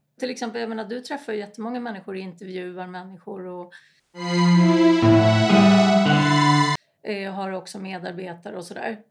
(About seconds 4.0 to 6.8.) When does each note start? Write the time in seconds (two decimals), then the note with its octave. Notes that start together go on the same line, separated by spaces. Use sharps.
4.14 F3 B5 C7
4.52 E4
5.02 A2 E5 F#5
5.50 G3 G#4
6.06 D3 F#5 B5 A6 C7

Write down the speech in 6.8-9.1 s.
eh, har också medarbetare och sådär.